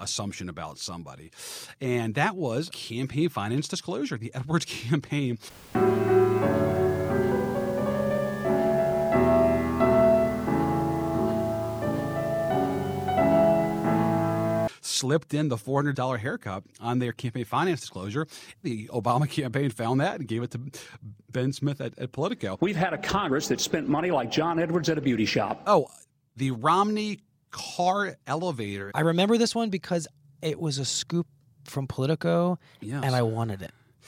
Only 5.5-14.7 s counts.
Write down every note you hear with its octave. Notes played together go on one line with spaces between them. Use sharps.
A2 G3 F#4
F#4
F#2 D3 A3 C#5
F#4
C#2 B2 F#3 G4
B4
C#5
C#2 C#3 G3 D5
C#5
D5
D5
D2 C#3 F#3 A3 E5
E5
E2 B2 G3 E5
C#2 B2 A3 E5
E2 C#3 E3 A3
A2 F#3 A3
D2 C#3 E3 A3 D5
E5
F#2 C#3 G3 F#5
F#5
C#2 C#3 E3 E5
A2 E3 A3